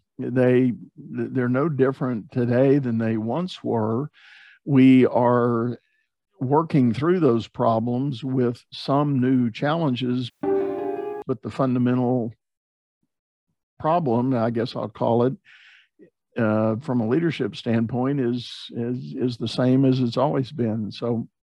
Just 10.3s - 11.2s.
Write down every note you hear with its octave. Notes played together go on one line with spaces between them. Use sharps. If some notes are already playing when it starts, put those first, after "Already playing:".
D4 G4
F4
G#4
G#4